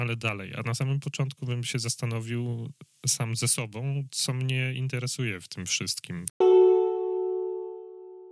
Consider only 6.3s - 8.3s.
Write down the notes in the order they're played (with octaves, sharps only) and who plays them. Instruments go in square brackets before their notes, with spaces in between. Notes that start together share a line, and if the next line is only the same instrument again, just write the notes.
[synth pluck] F#4 A4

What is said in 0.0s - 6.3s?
ale dalej. A na samym początku bym się zastanowił sam ze sobą, co mnie interesuje w tym wszystkim.